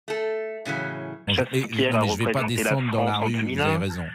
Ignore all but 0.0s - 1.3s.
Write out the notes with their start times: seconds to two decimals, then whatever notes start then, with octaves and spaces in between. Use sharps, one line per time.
0.08 A3 A4
0.65 A2 C#3 E3 F#3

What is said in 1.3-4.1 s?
Natacha non, mais je vais pas descendre dans la rue. Vous 2001. avez raison.